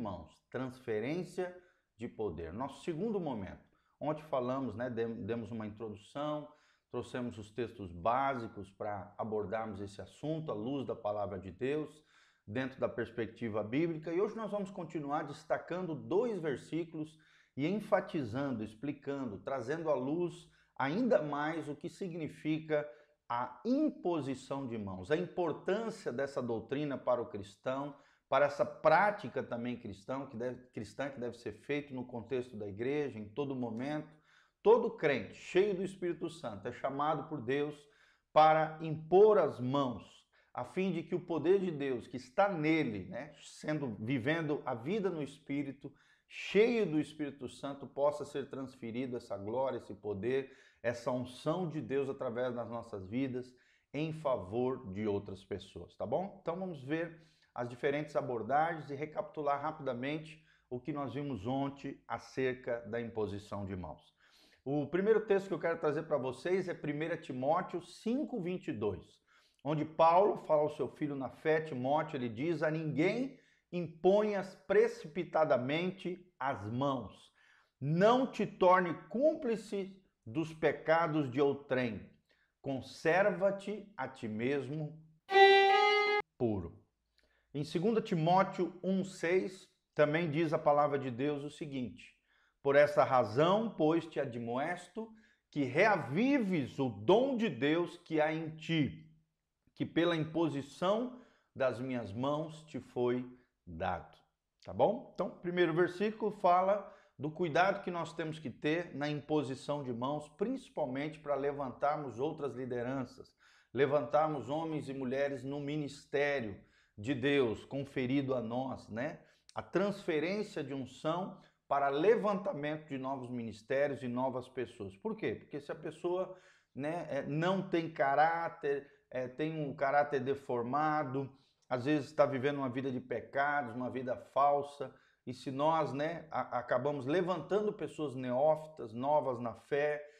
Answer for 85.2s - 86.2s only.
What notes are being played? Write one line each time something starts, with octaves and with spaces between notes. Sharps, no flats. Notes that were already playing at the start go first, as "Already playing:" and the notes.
G4
G#4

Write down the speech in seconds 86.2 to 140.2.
puro. Em 2 Timóteo 1,6 também diz a palavra de Deus o seguinte: Por essa razão, pois te admoesto que reavives o dom de Deus que há em ti, que pela imposição das minhas mãos te foi dado. Tá bom? Então, primeiro versículo fala do cuidado que nós temos que ter na imposição de mãos, principalmente para levantarmos outras lideranças, levantarmos homens e mulheres no ministério de Deus conferido a nós, né? A transferência de unção para levantamento de novos ministérios e novas pessoas. Por quê? Porque se a pessoa né, é, não tem caráter, é, tem um caráter deformado, às vezes está vivendo uma vida de pecados, uma vida falsa, e se nós né, acabamos levantando pessoas neófitas, novas na fé,